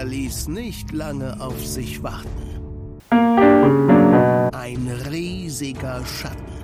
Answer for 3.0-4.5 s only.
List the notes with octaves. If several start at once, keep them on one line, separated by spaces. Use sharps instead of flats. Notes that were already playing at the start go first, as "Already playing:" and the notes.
A#3
D4 G4
C#3
F#3 A#3 D4
B2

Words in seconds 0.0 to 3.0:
ließ nicht lange auf sich warten.